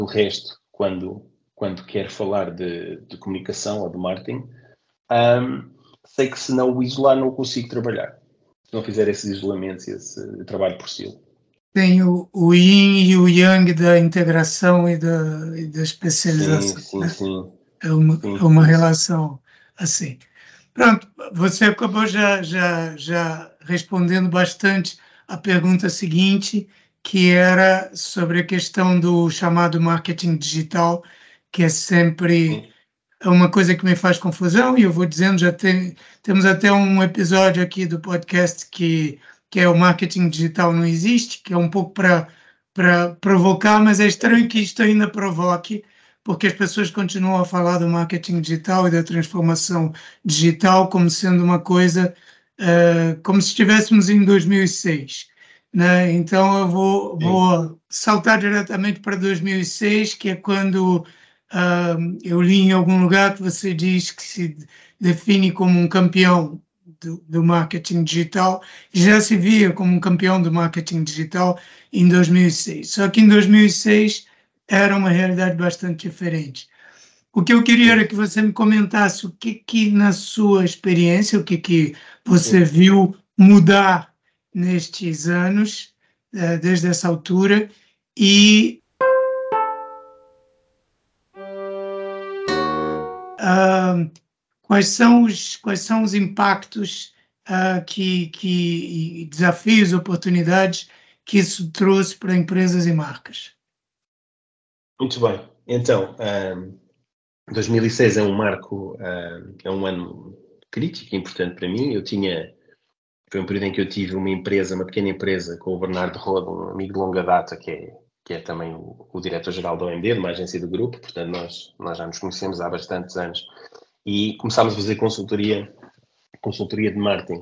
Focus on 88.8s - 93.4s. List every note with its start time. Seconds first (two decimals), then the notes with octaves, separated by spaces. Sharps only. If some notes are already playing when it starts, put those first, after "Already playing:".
89.01 C5
89.52 A4
91.38 G3 G4
92.48 D#2 F#4 A#4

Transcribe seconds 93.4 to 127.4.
uh, quais, são os, quais são os impactos uh, que, que, desafios, oportunidades que isso trouxe para empresas e marcas. Muito bem. Então, um, 2006 é um marco, um, é um ano crítico importante para mim. Eu tinha, foi um período em que eu tive uma empresa, uma pequena empresa, com o Bernardo Rodo, um amigo de longa data, que é, que é também o, o diretor-geral da OMD, de uma agência do grupo, portanto nós, nós já nos conhecemos há bastantes anos. E começámos a fazer consultoria, consultoria de marketing